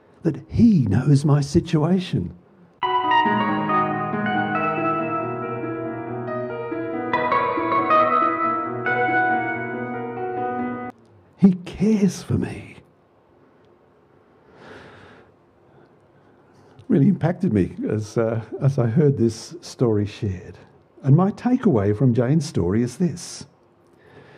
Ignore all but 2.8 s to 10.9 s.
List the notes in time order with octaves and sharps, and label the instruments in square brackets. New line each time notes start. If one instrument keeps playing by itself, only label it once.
[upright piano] F#4 [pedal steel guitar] B5
[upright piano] D#4
[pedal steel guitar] A#5
[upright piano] G#3
[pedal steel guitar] C#5
[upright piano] D#3
[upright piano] F#4 [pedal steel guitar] D#5
[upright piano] D#4
G#3
[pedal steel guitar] F#5
[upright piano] D#3
[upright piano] A#4 [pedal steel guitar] E5
[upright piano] E4
A#3
B2
A#4
E4
A#3
B2
D#5
A#4
E4
B3
[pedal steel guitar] B4 [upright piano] D#5
[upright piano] A#4 [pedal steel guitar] C#5
[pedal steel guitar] B4
[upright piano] E4
[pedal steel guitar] C#5
[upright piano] B3
[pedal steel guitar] D#5
[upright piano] B4 [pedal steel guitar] E5
[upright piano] E4
A#3
B2
[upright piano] B4 [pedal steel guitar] F#5
[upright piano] E4
A#3
B2
B3
A#4
F#4
B3
B3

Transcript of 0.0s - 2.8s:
that He knows my situation.